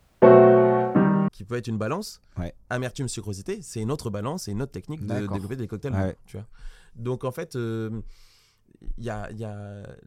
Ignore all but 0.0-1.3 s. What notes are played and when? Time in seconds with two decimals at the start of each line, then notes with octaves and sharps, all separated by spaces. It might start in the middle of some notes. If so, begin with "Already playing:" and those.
0.22 B2 F#3 A3 C4 F#4
0.95 D#3 G3 D#4